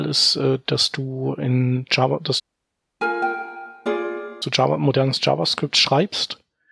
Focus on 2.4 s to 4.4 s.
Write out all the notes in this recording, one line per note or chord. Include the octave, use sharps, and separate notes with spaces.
F4 A#4 G#5
G5
F4 G#4 D5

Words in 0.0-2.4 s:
ist, äh, dass du in Java, dass